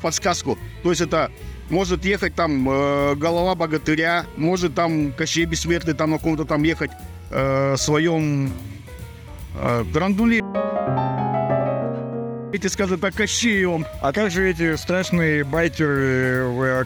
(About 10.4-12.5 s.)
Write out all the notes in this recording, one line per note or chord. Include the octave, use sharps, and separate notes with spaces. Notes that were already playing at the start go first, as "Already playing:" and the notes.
Already playing: G3 A#3
G#3 C#5 D#5
D#5 F5
C3
G5 A5
G#3 F#5 G#5
E5 F#5
C3 D5 E5
D5
C#5 D#5
A#3
A#3